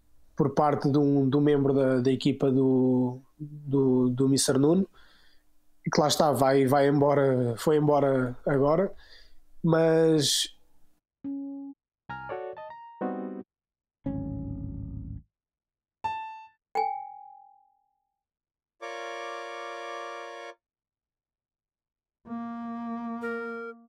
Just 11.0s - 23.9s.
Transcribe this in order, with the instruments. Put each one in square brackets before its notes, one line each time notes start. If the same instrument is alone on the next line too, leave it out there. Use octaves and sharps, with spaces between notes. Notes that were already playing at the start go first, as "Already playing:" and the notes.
[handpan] C#4
[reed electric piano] C2 G#5 A#5 F6
F#4 A4 C#5 D5
D#5 A5
A#5
G3 B3 C4 D#4 F#4 G4
[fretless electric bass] D1 G#1 C#4
[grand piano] A5
[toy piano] G5 G#5
[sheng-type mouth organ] F4 A#4 C#5 D5 C#6 D6
[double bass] A#3
[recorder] A#4